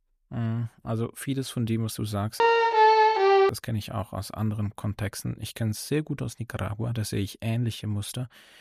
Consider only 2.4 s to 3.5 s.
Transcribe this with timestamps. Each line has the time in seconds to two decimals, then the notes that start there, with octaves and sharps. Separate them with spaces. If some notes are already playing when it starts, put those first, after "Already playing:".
Already playing: A#4
2.74 A4
3.19 G4